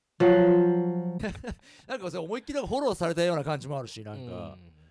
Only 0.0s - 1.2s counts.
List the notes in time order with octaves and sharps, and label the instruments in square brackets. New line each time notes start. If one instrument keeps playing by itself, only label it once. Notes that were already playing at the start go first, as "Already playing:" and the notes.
[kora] F3 F#3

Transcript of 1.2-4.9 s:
なんかさ思いっきりフォローされたような感じもあるしなんか、